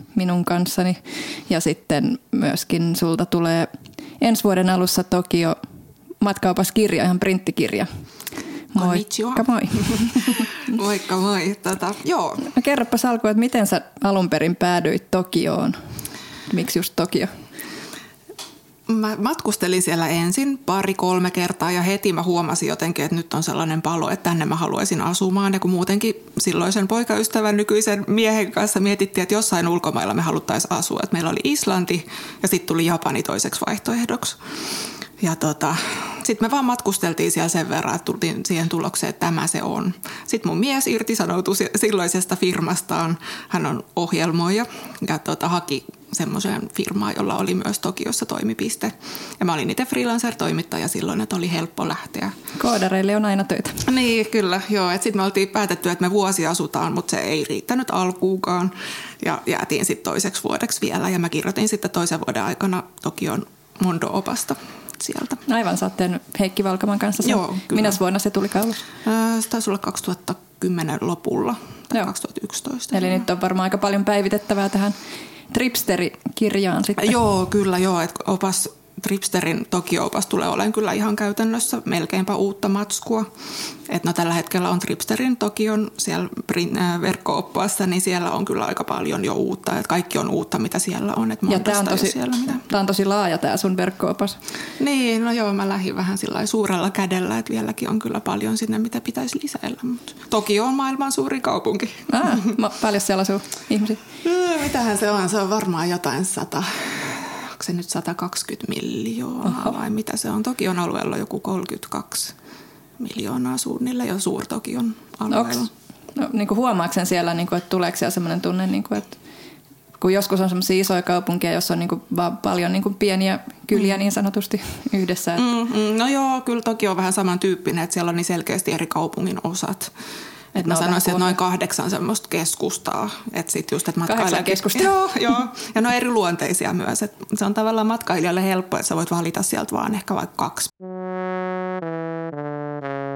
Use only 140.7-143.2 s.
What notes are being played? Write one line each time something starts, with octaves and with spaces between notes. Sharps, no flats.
F#3
E3
D3
C#3